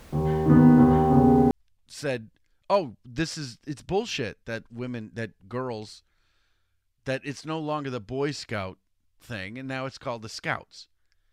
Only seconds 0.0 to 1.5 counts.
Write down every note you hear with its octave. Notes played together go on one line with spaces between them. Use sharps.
D#2
D#3 B3
D#2
C#3 B3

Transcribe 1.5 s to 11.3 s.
said, Oh, this is, it's bullshit that women, that girls, that it's no longer the Boy Scout thing and now it's called the Scouts.